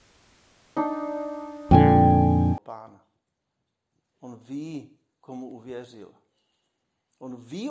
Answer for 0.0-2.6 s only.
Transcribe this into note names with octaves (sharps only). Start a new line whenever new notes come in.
D4 D#4
F2 A#2 D3 G5 G#5